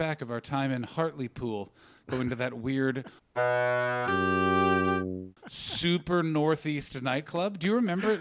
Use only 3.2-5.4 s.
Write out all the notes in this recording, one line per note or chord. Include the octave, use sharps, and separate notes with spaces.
B2
F#2 G4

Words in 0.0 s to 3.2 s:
back of our time in Hartlepool, going to that weird,